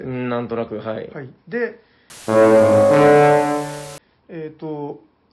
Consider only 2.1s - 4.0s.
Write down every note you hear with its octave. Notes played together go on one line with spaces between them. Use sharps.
A2 C4 D#4 G#4 C#5
G#2
D3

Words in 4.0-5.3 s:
えっ、と、